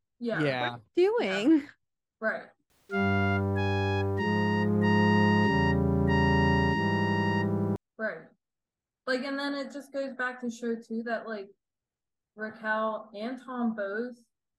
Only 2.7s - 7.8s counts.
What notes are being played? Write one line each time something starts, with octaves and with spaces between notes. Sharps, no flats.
G2 G3 F5
G#5
G#2 F3 G#3 A#5
A#5
E2 C#3 G3
A#5
G#2 E3 G3